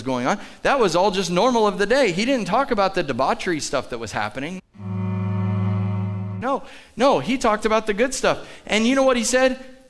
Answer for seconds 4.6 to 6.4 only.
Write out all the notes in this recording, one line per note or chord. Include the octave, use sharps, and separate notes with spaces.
G#2 F#3